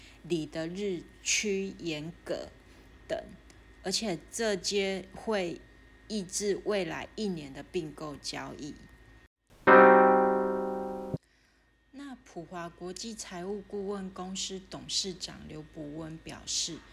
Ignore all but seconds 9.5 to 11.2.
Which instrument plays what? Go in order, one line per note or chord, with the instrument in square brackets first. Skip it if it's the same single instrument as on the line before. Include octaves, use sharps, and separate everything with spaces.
[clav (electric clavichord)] G3 C4 D#4 F#4 G4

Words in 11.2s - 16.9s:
那普华国际财务顾问公司董事长刘伯温表示，